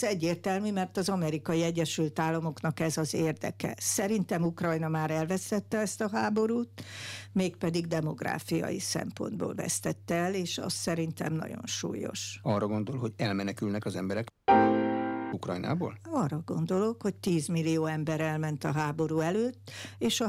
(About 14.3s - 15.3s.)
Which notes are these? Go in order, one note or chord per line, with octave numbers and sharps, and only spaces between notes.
A2 A3 C4 G4 A#4 G5